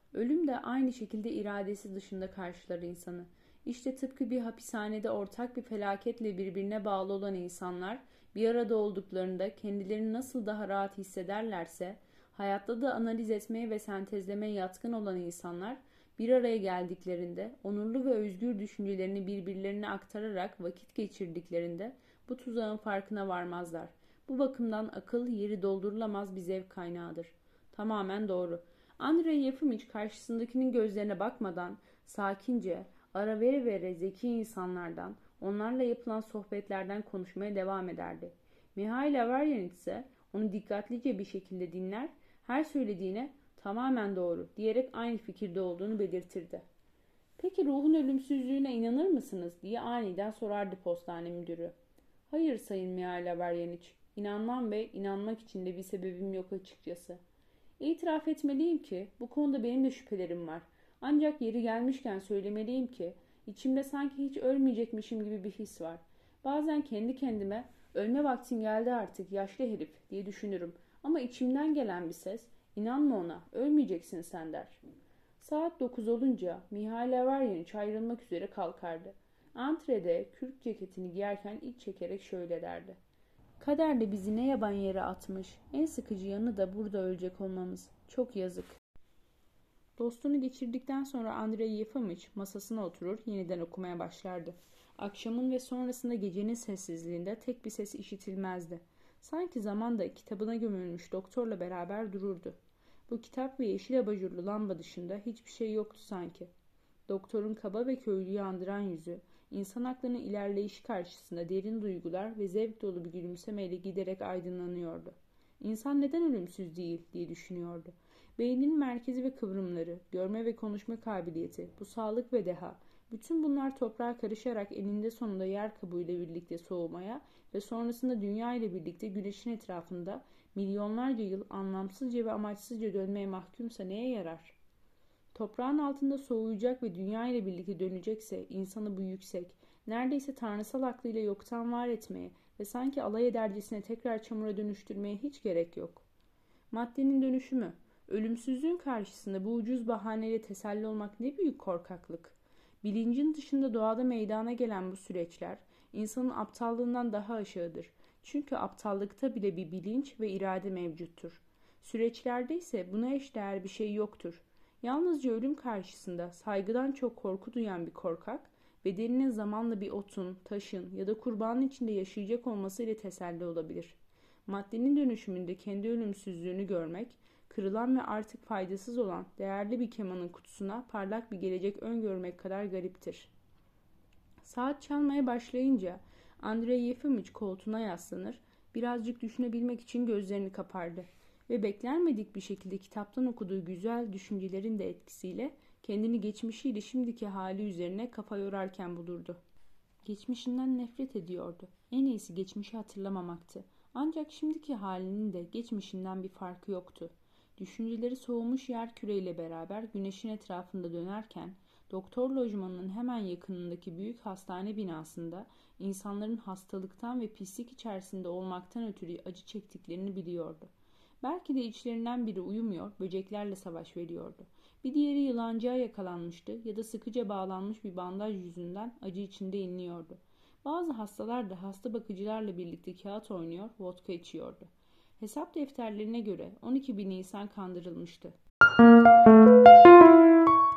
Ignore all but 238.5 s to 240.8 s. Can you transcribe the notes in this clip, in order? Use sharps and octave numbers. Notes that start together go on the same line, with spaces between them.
F6
A#3
F5
A3
B4
F5
F4
E4
C#6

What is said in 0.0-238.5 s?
Ölüm de aynı şekilde iradesi dışında karşılar insanı. İşte tıpkı bir hapishanede ortak bir felaketle birbirine bağlı olan insanlar bir arada olduklarında kendilerini nasıl daha rahat hissederlerse, hayatta da analiz etmeye ve sentezlemeye yatkın olan insanlar bir araya geldiklerinde, onurlu ve özgür düşüncelerini birbirlerine aktararak vakit geçirdiklerinde bu tuzağın farkına varmazlar. Bu bakımdan akıl yeri doldurulamaz bir zevk kaynağıdır. Tamamen doğru. Andrei Yefimiç karşısındakinin gözlerine bakmadan sakince, ara vere vere zeki insanlardan, onlarla yapılan sohbetlerden konuşmaya devam ederdi. Mihail Averyan ise onu dikkatlice bir şekilde dinler, her söylediğine tamamen doğru diyerek aynı fikirde olduğunu belirtirdi. Peki ruhun ölümsüzlüğüne inanır mısınız diye aniden sorardı postane müdürü. Hayır sayın Mihail Averyaniç, inanmam ve inanmak için de bir sebebim yok açıkçası. İtiraf etmeliyim ki bu konuda benim de şüphelerim var. Ancak yeri gelmişken söylemeliyim ki içimde sanki hiç ölmeyecekmişim gibi bir his var. Bazen kendi kendime ölme vaktin geldi artık yaşlı herif diye düşünürüm. Ama içimden gelen bir ses inanma ona ölmeyeceksin sen der. Saat dokuz olunca Mihail Averyaniç ayrılmak üzere kalkardı. Antrede kürk ceketini giyerken iç çekerek şöyle derdi. Kader de bizi ne yaban yere atmış. En sıkıcı yanı da burada ölecek olmamız. Çok yazık. Dostunu geçirdikten sonra Andrei Yefimiç masasına oturur yeniden okumaya başlardı. Akşamın ve sonrasında gecenin sessizliğinde tek bir ses işitilmezdi. Sanki zamanda kitabına gömülmüş doktorla beraber dururdu. Bu kitap ve yeşil abajurlu lamba dışında hiçbir şey yoktu sanki. Doktorun kaba ve köylüyü andıran yüzü, insan aklının ilerleyişi karşısında derin duygular ve zevk dolu bir gülümsemeyle giderek aydınlanıyordu. İnsan neden ölümsüz değil diye düşünüyordu. Beynin merkezi ve kıvrımları, görme ve konuşma kabiliyeti, bu sağlık ve deha, bütün bunlar toprağa karışarak eninde sonunda yer kabuğuyla birlikte soğumaya ve sonrasında dünya ile birlikte güneşin etrafında milyonlarca yıl anlamsızca ve amaçsızca dönmeye mahkumsa neye yarar? Toprağın altında soğuyacak ve dünya ile birlikte dönecekse insanı bu yüksek, neredeyse tanrısal aklıyla yoktan var etmeye ve sanki alay edercesine tekrar çamura dönüştürmeye hiç gerek yok. Maddenin dönüşümü, ölümsüzlüğün karşısında bu ucuz bahaneyle teselli olmak ne büyük korkaklık. Bilincin dışında doğada meydana gelen bu süreçler insanın aptallığından daha aşağıdır. Çünkü aptallıkta bile bir bilinç ve irade mevcuttur. Süreçlerde ise buna eşdeğer bir şey yoktur. Yalnızca ölüm karşısında saygıdan çok korku duyan bir korkak, bedeninin zamanla bir otun, taşın ya da kurbanın içinde yaşayacak olması ile teselli olabilir. Maddenin dönüşümünde kendi ölümsüzlüğünü görmek, kırılan ve artık faydasız olan değerli bir kemanın kutusuna parlak bir gelecek öngörmek kadar gariptir. Saat çalmaya başlayınca Andrei Yefimiç koltuğuna yaslanır, birazcık düşünebilmek için gözlerini kapardı ve beklenmedik bir şekilde kitaptan okuduğu güzel düşüncelerin de etkisiyle kendini geçmişiyle şimdiki hali üzerine kafa yorarken bulurdu. Geçmişinden nefret ediyordu. En iyisi geçmişi hatırlamamaktı. Ancak şimdiki halinin de geçmişinden bir farkı yoktu. Düşünceleri soğumuş yer küreyle beraber güneşin etrafında dönerken doktor lojmanının hemen yakınındaki büyük hastane binasında insanların hastalıktan ve pislik içerisinde olmaktan ötürü acı çektiklerini biliyordu. Belki de içlerinden biri uyumuyor, böceklerle savaş veriyordu. Bir diğeri yılancığa yakalanmıştı ya da sıkıca bağlanmış bir bandaj yüzünden acı içinde inliyordu. Bazı hastalar da hasta bakıcılarla birlikte kağıt oynuyor, vodka içiyordu. Hesap defterlerine göre 12 bin insan kandırılmıştı.